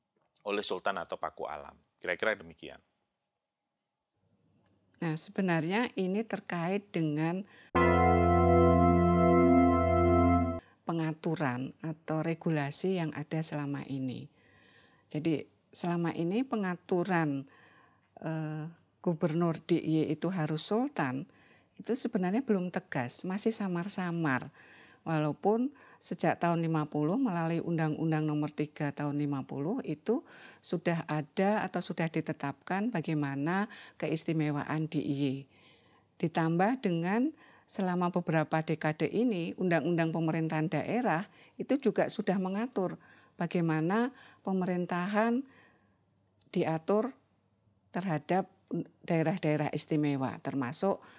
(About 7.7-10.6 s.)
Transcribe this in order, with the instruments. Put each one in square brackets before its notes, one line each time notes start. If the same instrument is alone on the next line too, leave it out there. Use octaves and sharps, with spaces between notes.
[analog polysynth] F2 B3 F4 E5 C6